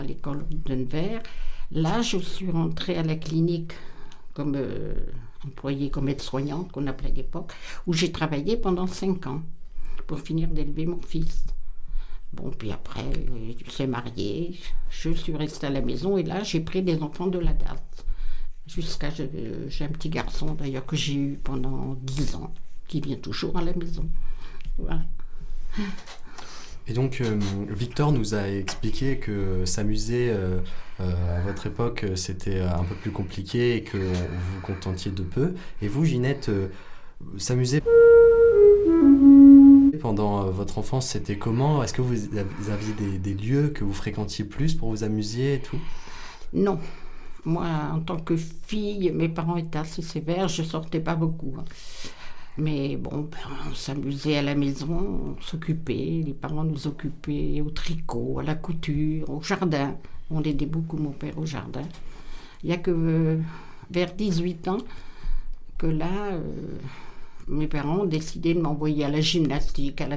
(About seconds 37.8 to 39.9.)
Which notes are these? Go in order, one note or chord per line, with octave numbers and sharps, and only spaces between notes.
A#4
G#4
E4
C#4
C#4